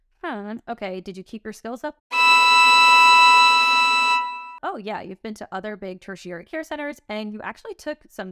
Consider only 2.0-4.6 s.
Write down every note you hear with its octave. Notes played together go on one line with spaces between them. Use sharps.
B5 E6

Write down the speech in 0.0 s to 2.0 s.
huh, okay, did you keep your skills up?